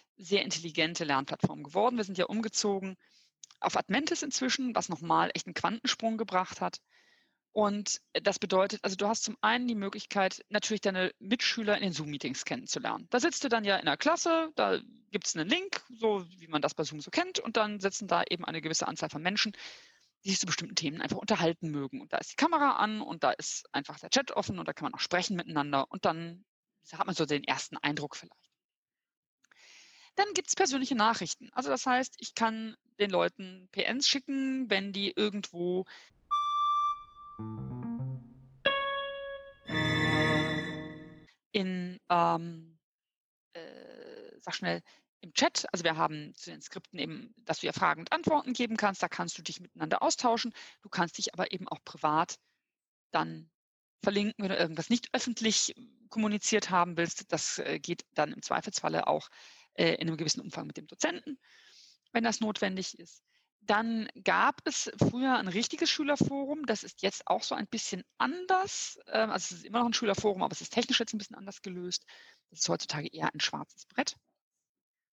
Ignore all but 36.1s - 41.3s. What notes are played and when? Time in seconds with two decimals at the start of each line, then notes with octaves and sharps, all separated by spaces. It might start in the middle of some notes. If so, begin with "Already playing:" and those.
36.31 D6
37.39 A2
37.58 C2
37.70 B2
37.84 A#3
37.99 C3
38.66 C#5 C#6
39.68 A#1 F2 D#3 A6 B6